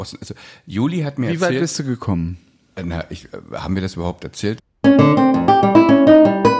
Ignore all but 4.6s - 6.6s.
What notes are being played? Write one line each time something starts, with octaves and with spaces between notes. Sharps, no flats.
C#4
D3
C4
F2
G4
G3
E4
C#4
D#4
G3
B4